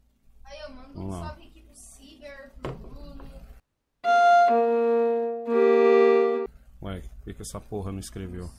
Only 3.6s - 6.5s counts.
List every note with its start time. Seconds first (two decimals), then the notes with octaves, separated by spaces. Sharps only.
4.05 F5
4.51 A#3
5.48 A#3 G4